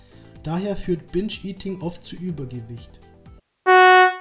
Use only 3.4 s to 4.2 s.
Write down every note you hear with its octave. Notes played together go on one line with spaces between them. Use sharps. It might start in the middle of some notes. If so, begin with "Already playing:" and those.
F#4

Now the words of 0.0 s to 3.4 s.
Daher führt Binge-Eating oft zu Übergewicht.